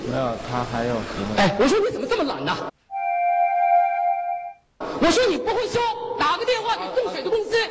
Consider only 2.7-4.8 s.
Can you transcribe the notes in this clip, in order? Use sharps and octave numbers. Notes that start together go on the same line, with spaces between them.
F5 G5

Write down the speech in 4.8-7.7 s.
我说你不会修，打个电话给供水的公司，